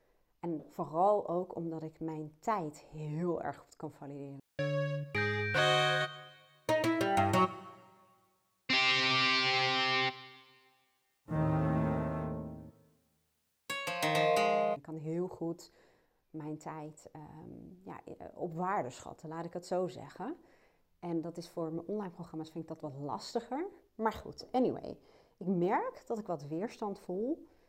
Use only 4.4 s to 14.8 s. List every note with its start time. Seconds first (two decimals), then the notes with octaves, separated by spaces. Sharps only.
4.59 D3 C#5
5.15 G#2 G#4 G6 A#6 D7
5.55 D3 F#4 C5 D#5 F#6 G#6
6.69 D#4
6.84 E4
7.01 G3
7.17 G2
7.33 F#3
8.70 C4 G4
11.30 D#2 A2 D#3 A3 C4
13.70 C#5
13.87 F3
14.02 D#3
14.15 F3
14.36 G#3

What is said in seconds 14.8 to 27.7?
Ik kan heel goed mijn tijd um, ja, op waarde schatten, laat ik het zo zeggen. En dat is voor mijn online programma's vind ik dat wat lastiger. Maar goed, anyway. Ik merk dat ik wat weerstand voel